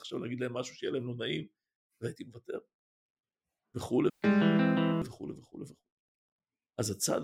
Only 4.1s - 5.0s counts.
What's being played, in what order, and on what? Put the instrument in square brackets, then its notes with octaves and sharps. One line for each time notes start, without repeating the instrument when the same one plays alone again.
[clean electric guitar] G3 [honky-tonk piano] G#3
[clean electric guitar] E3
C4
E3